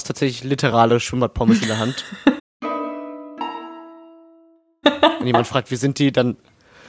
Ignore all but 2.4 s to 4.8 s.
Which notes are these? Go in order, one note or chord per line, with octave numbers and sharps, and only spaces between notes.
D4 D#4 B4 E5
E4 A#5